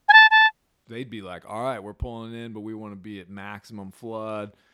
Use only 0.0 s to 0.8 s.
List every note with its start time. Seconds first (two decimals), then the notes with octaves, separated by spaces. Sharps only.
0.09 G#5
0.13 A5
0.31 A5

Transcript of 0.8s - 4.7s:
They'd be like, "All right, we're pulling in, but we want to be at maximum flood."